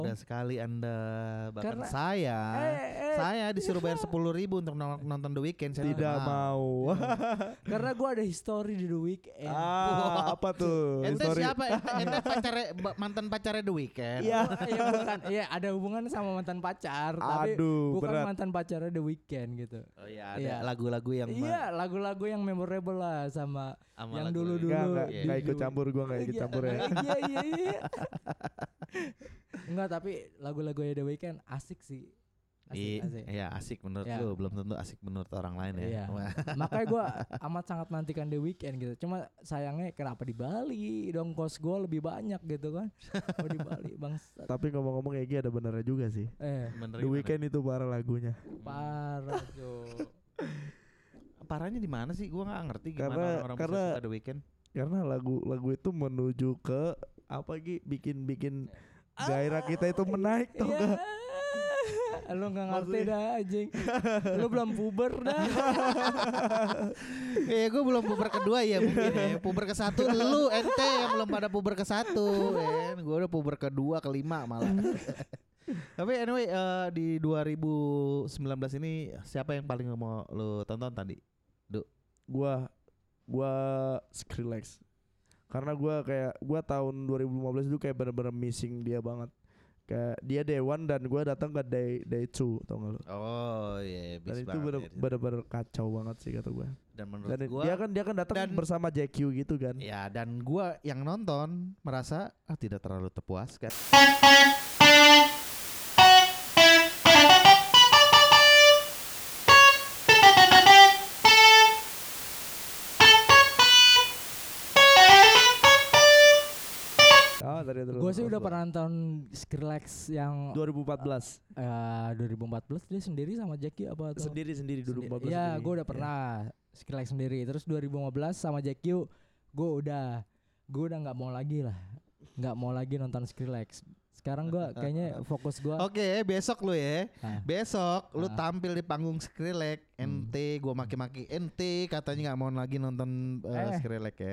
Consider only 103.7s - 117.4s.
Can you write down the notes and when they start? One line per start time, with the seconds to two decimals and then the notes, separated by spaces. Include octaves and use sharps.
103.93 C#4
104.23 C#4
104.81 D4
105.99 F#4
106.57 E4
107.07 E4
107.16 D4
107.30 F#4
107.45 G4
107.74 B4
107.93 D5
108.14 D5
108.33 D5
109.49 C#5
110.09 A4
110.23 G4
110.37 F#4
110.52 F#4
110.66 G4
111.25 A4
113.01 A4
113.30 C#5
113.59 B4
114.77 C#5
114.96 F#4
115.09 G4
115.23 A4
115.35 B4
115.65 C#5
115.94 D5
116.99 D5
117.11 C#5